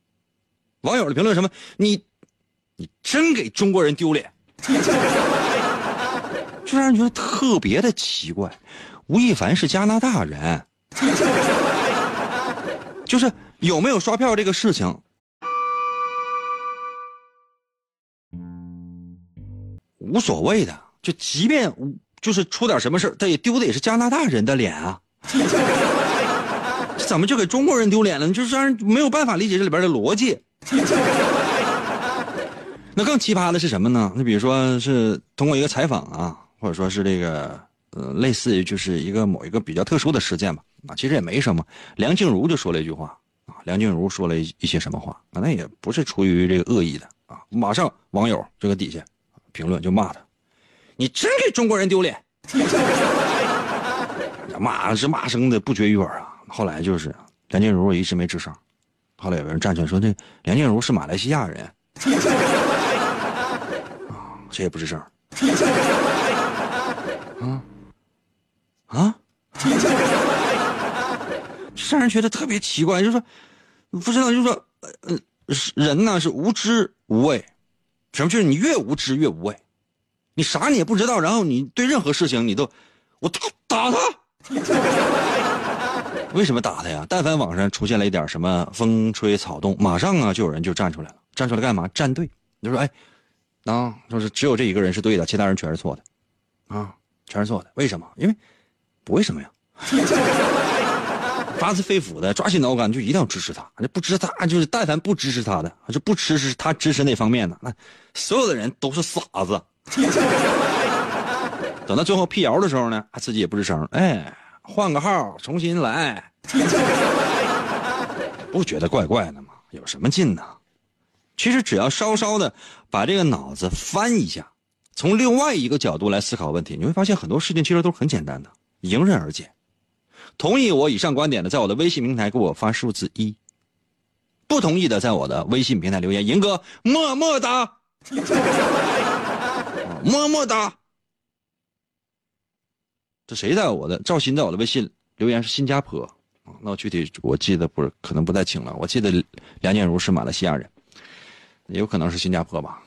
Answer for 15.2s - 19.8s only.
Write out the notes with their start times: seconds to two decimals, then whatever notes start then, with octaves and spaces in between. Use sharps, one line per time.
15.42 B4 D6
18.33 F2
19.37 G1